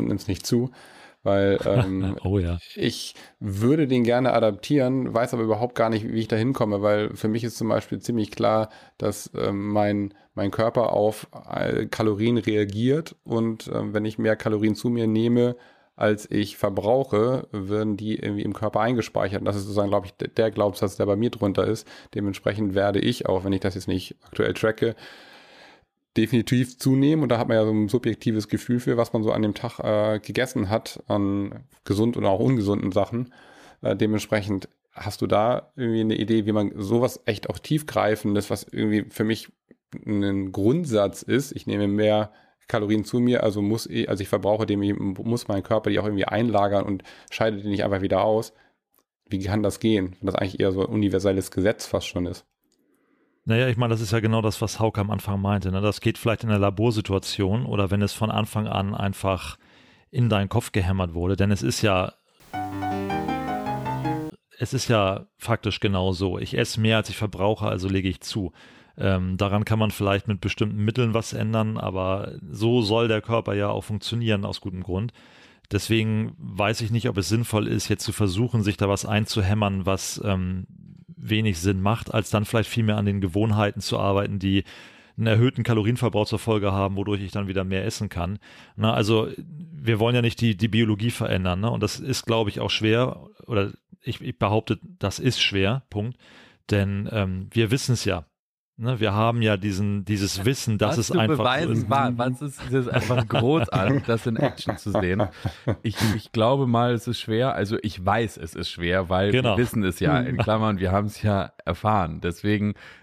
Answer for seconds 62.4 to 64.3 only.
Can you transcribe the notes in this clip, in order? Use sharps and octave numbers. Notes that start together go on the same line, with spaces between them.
G2 F#5
G2
F#5
G3
D#2 G5
C4 G5
G#3 F#5
C2 G#5
C2 A5
D#3 G#5